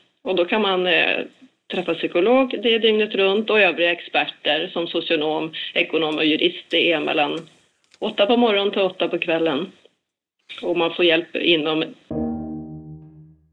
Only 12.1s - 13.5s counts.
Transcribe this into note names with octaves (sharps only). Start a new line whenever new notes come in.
D#2 D#3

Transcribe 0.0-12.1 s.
Och då kan man eh, träffa psykolog det är dygnet runt och övriga experter som socionom, ekonom och jurist. Det är mellan åtta på morgonen till åtta på kvällen. Och man får hjälp inom